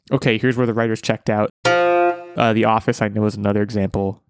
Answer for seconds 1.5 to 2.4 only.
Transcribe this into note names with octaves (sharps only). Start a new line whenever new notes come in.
F3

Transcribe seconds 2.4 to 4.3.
Uh, the Office, I know, is another example.